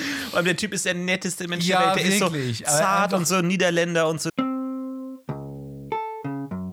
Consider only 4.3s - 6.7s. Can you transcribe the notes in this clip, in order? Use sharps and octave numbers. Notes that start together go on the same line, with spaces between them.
C4
C#2
A4
C#3
F#2